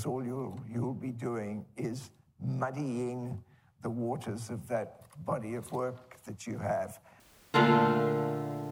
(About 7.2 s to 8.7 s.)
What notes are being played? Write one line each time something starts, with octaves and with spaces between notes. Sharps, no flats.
A#2 D3 A3 F4